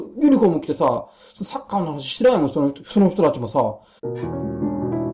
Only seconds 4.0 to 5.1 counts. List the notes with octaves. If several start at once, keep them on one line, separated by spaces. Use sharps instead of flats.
B2 A#4
E2
C#4
E1
E1 D4
B2
E4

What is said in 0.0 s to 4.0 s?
ユニフォーム着てさ、サッカーの話してないもん、その、その人たちもさ、